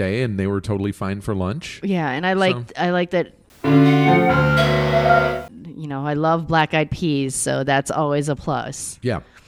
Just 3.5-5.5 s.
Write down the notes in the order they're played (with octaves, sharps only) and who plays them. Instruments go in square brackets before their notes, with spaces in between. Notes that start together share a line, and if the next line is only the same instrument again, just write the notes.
[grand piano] D3 [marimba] C#4 [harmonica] F4 F#4
[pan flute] F#5
[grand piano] F3 A3
[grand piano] D2 [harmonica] C4 F6
[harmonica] F#3 A#3 B3 [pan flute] E5
[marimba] F5 F6